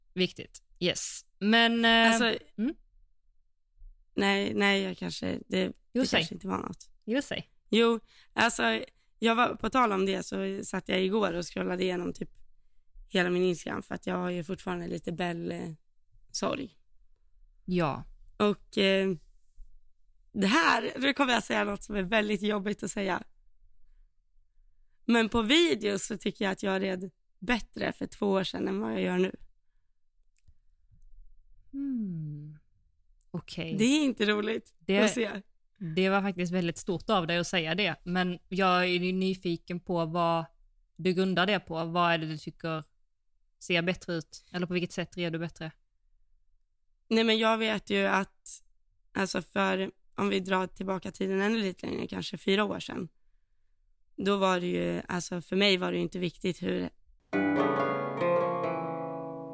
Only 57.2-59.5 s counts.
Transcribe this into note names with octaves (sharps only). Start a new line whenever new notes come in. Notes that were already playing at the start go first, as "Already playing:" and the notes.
G2 E3 B4 F#5
C#3 G3 A3 B3
C#4 F5
F3 A#4
A#3 C#4
E3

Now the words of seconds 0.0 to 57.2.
Viktigt. Yes. Men, eh, Alltså, mm. nej, nej, jag kanske, det, Jo, det kanske inte var något. jo säg. Jo, alltså, jag var, på tal om det så satt jag igår och scrollade igenom typ hela min Instagram för att jag har ju fortfarande lite Bell-sorg. Ja. Och eh, det här, nu kommer jag säga något som är väldigt jobbigt att säga. Men på video så tycker jag att jag red bättre för två år sedan än vad jag gör nu. Hmm. Okej. Det är inte roligt Det- att se. Det var faktiskt väldigt stort av dig att säga det, men jag är nyfiken på vad du grundar det på. Vad är det du tycker ser bättre ut? Eller på vilket sätt red du bättre? Nej men jag vet ju att, alltså för, om vi drar tillbaka tiden ännu lite längre, kanske fyra år sedan, då var det ju, alltså för mig var det ju inte viktigt hur,